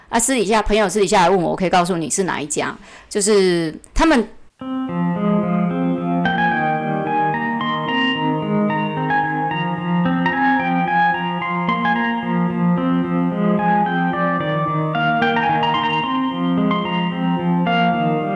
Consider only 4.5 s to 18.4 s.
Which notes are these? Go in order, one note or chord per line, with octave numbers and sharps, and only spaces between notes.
C4
F3
G#3
F3
C4
F3
A#3 G5
G#5
D#3 G5
G3
D#3 G#5
A#3 A#5
D#3 C6
C4 A#5
D#3
G#3
D#3 A#5
C4
G#5
D#3
F3 A#5
F3
C4
A#5
C4 G#5
F3 G5
F3 G#5
F3 A#5
F3 C6
A#3 C6
G#5
A#3 A#5
F3
F3
C4
F3
G#3
F3 G#5
C4 G5
F3 D5
D#3 D5
D#3
A#3 F5
A#3 G5
A#5
G#5
D#3
A#5
D#3 C6
A#5
C4 C6
F3
G#3
C6
F3 A#5
C4
F3
A#3 F5
D#3
G3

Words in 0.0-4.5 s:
啊，私底下朋友私底下来问我，我可以告诉你是哪一家，就是他们。